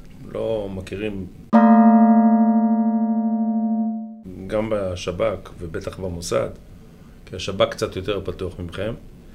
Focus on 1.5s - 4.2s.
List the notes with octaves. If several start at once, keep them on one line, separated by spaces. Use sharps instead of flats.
A3 A#3 D5 F5 A#5